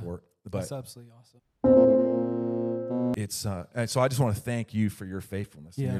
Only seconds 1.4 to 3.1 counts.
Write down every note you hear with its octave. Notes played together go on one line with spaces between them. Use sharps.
B2 C4
A#2
A2
A#2
B2